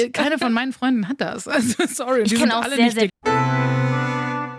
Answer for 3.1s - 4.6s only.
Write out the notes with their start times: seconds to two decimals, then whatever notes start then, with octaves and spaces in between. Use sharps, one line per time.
3.26 C3 B3 C4 E4 A4 B4
3.90 D4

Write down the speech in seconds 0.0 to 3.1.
äh, keine von meinen Freunden hat das. Also, sorry. Ich kenne auch sehr, sehr dick.